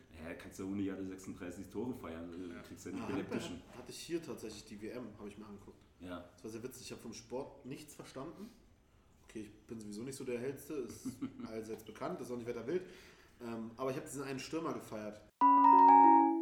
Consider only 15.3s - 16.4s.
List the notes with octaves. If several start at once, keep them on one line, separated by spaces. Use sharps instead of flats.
C#4 B5
C#4
A#5
F#4
A#5
C#4 G#5
E4
E4